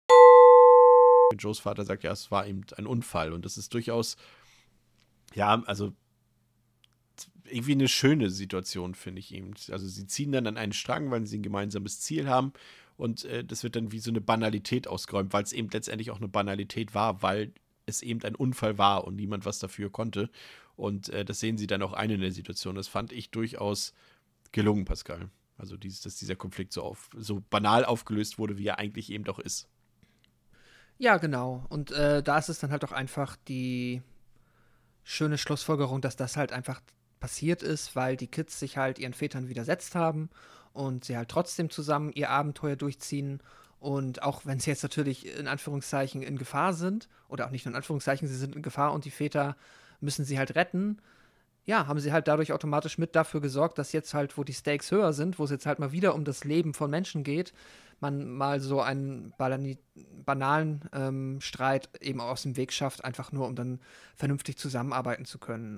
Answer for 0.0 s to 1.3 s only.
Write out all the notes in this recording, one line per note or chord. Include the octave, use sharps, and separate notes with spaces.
B4 A5 C6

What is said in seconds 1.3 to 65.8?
Und Joes Vater sagt, ja, es war eben ein Unfall. Und das ist durchaus, ja, also irgendwie eine schöne Situation, finde ich eben. Also sie ziehen dann an einen Strang, weil sie ein gemeinsames Ziel haben und äh, das wird dann wie so eine Banalität ausgeräumt, weil es eben letztendlich auch eine Banalität war, weil es eben ein Unfall war und niemand was dafür konnte. Und äh, das sehen sie dann auch ein in der Situation. Das fand ich durchaus gelungen, Pascal. Also dieses, dass dieser Konflikt so, auf, so banal aufgelöst wurde, wie er eigentlich eben doch ist. Ja, genau. Und äh, da ist es dann halt auch einfach die schöne Schlussfolgerung, dass das halt einfach passiert ist, weil die Kids sich halt ihren Vätern widersetzt haben und sie halt trotzdem zusammen ihr Abenteuer durchziehen. Und auch wenn sie jetzt natürlich in Anführungszeichen in Gefahr sind, oder auch nicht nur in Anführungszeichen, sie sind in Gefahr und die Väter müssen sie halt retten, ja, haben sie halt dadurch automatisch mit dafür gesorgt, dass jetzt halt, wo die Stakes höher sind, wo es jetzt halt mal wieder um das Leben von Menschen geht, man mal so einen banalen ähm, Streit eben aus dem Weg schafft, einfach nur um dann vernünftig zusammenarbeiten zu können.